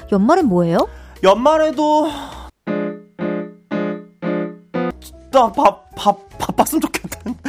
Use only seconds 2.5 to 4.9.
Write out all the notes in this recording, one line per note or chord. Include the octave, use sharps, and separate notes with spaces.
F3 G#3 D4
F3 G#3 D4
F3 G#3 D4
F3 G#3 D4
F3 B3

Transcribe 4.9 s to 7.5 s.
나 밥, 밥, 바빴으면 좋겠다.